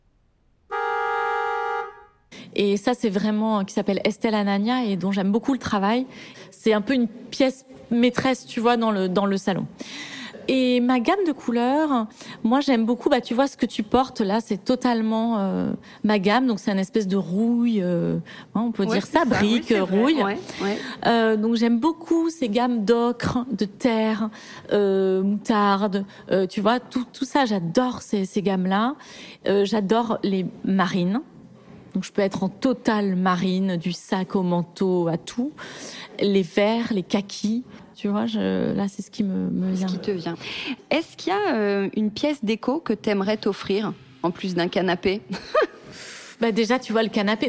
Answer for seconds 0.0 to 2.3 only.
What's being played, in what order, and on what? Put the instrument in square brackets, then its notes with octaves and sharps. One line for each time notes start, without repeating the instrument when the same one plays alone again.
[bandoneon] G4 G#4 A#4